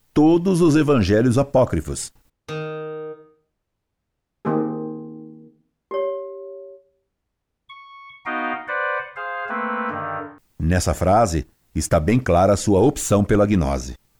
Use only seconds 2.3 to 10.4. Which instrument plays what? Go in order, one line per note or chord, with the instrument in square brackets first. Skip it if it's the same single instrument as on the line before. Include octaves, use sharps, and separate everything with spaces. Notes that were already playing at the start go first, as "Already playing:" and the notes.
[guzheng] D#3
[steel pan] D#3 A#3 C4 G4 G#4
[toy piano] G4 C#5
[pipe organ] C#6
B3 D#4 F#4 D#5 F5 G5
B4 C5 D5 F#5
G#4 C5 F5
A3 A#3 C4 B4
G2 D3 D#3